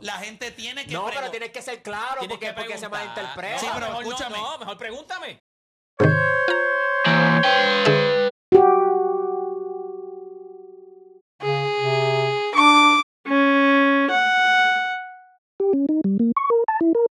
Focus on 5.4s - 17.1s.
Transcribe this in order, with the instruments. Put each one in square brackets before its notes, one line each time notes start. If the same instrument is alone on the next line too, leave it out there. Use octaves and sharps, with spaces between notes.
[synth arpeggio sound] G#2 C3 D#3 [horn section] C5 C#5
[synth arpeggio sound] F4 A#5
[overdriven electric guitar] E3 A#3
B4 G5
[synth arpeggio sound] D3 G#4 E5
[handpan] F#4 G4
[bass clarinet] C#3 [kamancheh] G#4
[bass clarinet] C3
[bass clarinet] D4 [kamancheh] D6
[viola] C#4
F#5
[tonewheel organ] G4
C#4
D#4
G3
A#3
C#6
A#4
A5
E4
A#4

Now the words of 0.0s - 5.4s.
la gente tiene que No, pero tienes que ser claro, Tienes porque, que porque se malinterpreta. Sí, No, pero mejor no, escúchame. No, mejor pregúntame.